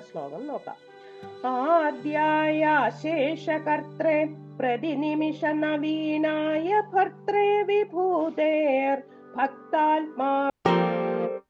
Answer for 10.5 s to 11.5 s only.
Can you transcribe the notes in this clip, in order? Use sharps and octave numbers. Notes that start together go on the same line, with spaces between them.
F3 G3 A#3 C4 G4 A4 A#4 C5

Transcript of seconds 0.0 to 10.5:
ശ്ലോകം നോക്കാം. ആദ്യായ ശേഷകർത്രേ പ്രതിനിമിഷ നവീനായ ഭർത്രേ വിഭൂതേർ ഭക്താത്മാ